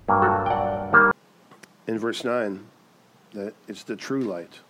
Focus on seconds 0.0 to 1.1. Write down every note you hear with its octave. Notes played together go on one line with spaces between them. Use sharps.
G2 F#3 A#3
F#4 A4
G5
D5 F#5
D#3 G3 A#3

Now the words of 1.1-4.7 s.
in verse 9 that it's the true light.